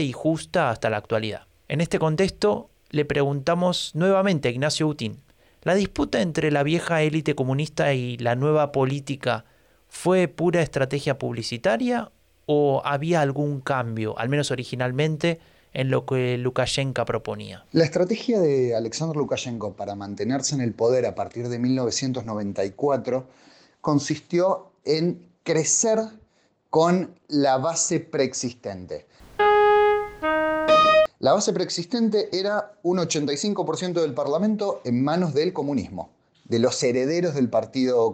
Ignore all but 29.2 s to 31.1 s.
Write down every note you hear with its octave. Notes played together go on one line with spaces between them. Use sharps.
G#4
D#4
D#5